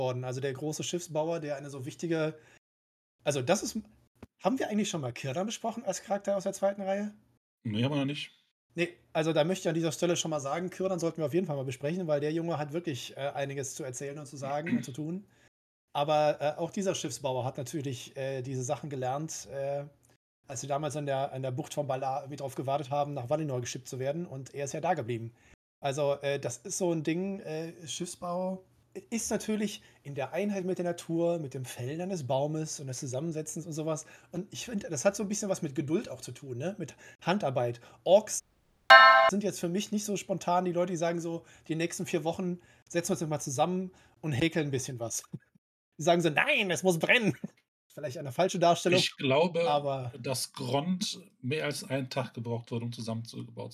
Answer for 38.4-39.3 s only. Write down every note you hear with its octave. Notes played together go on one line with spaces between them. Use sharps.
E5 G5 C6 E6 G6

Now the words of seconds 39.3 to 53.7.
sind jetzt für mich nicht so spontan die Leute, die sagen so, die nächsten vier Wochen setzen wir uns mal zusammen und häkeln ein bisschen was. Die sagen so, nein, es muss brennen. Vielleicht eine falsche Darstellung. Ich glaube, aber dass Grond mehr als einen Tag gebraucht wurde, um zusammengebaut